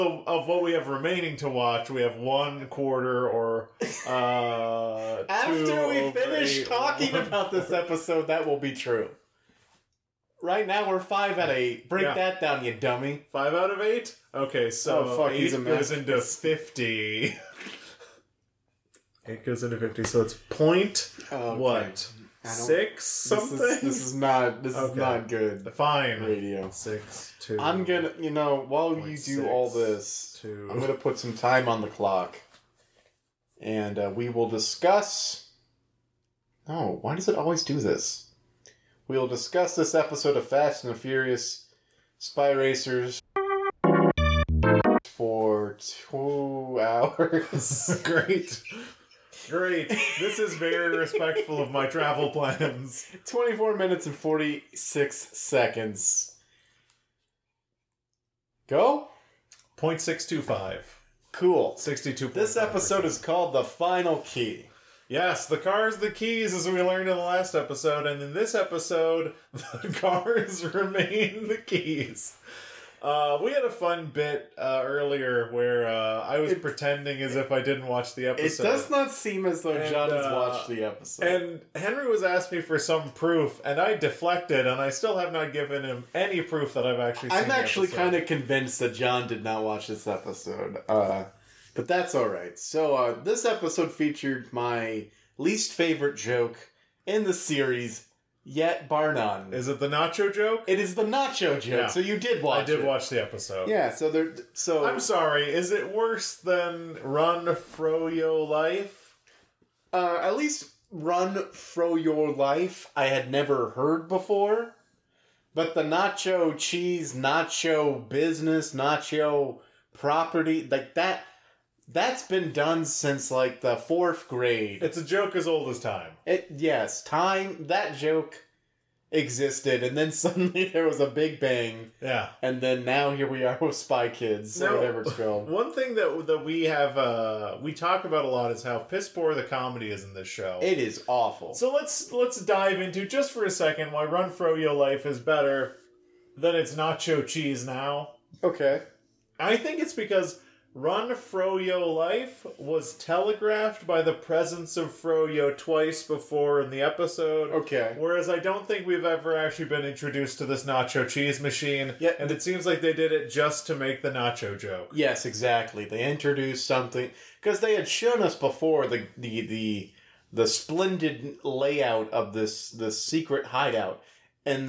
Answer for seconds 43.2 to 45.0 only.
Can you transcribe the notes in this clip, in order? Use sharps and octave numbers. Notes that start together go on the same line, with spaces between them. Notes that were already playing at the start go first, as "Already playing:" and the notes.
G4
E3 G3 C#4 F4 F#4
D#2 D5 D6
D#2
A2 F3 D#4 A4 C5
G#3 A#3 B3 D#4 F#4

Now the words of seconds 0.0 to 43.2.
of what we have remaining to watch, we have one quarter or uh After we finish eight. talking about this episode, that will be true. Right now, we're five out of eight. Break Yeah. that down, you dummy. Five out of eight? Okay, so Oh, fuck, eight he's a goes into fifty. eight goes into fifty, so it's point Okay. what? I don't- Six something? This is, this is not. This is Okay. not good Fine. radio. Six, two. I'm gonna, you know, while you Point do six, all this, two. I'm gonna put some time on the clock, and uh, we will discuss. No, why does it always do this? We will discuss this episode of Fast and the Furious Spy Racers